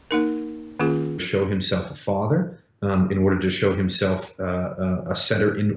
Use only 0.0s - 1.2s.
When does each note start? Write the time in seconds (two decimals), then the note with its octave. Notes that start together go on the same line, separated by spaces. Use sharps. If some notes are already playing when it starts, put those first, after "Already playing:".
0.11 A#3 D#4 A#4
0.79 D#3 A#3 C#4 F4 G#4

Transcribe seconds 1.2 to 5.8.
show himself a father, um, in order to show himself uh, uh, a setter in